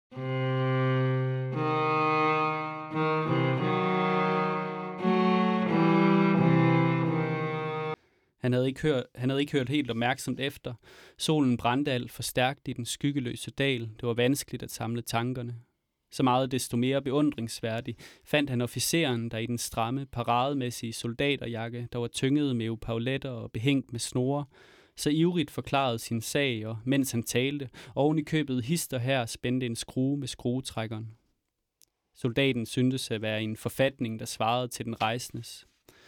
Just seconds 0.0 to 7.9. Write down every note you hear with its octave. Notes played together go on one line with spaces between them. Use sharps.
C3
D#3
D#3
C3 E3
D#3 F#3
F#3 A3
E3 G3
C3 E3
D#3